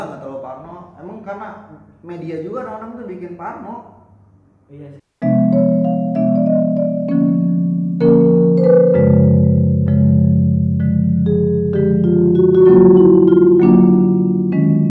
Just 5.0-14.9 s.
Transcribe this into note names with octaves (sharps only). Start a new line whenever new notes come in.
C3 F3 G#3 B3 D4 E5
C#5
F5
C3 F3 G#3 B3 D4 E5
D5
D#5
D5
D3 F3 A#3 C#4
D3 F3 A#3 C#4 A#4
C5
B4
F#2 C#3 F3 G#3
F#2 C#3 F3 G#3
D3 F3 G#3
G#4
D3 F3 G#3 G4
F4
F#4
F#4
D3 F#3 A#3 D4 F4
E4
F4
D3 F#3 A#3 D4
D#3 G#3 C#4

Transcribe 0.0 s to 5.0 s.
nggak terlalu parno. Emang karena media juga orang-orang tuh bikin parno. Iya sih.